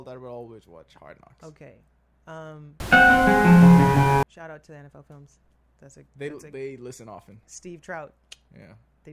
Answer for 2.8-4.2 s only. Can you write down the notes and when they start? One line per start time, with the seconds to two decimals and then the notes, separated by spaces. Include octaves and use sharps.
2.93 C4 F#5
3.10 C4
3.27 G#3
3.44 F3
3.62 C#3
3.79 C#3
3.97 C#3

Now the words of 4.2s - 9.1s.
shout out to the nfl films that's a, They that's a they listen often. steve trout Yeah. they